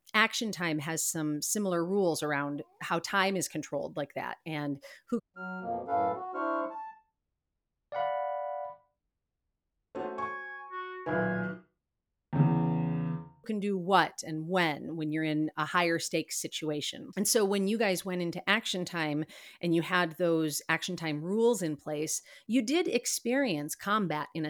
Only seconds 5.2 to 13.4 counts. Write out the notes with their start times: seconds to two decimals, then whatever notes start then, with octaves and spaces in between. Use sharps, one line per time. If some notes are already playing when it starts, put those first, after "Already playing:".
5.37 F#3 F6
5.62 F2 B2 F3 A#3
5.88 F#2 A2 C#4 A4 B4 F5
6.16 F#4
6.34 D4 E4 C5 C#6 F6
6.70 A5
7.92 D5 F5 F#5 B5
9.95 A3 C#4 F#4 C5
10.18 G#5 C#6
10.70 F#4
11.06 B1 A#2 D#3 B4 E5 G#5
12.33 E2 C#3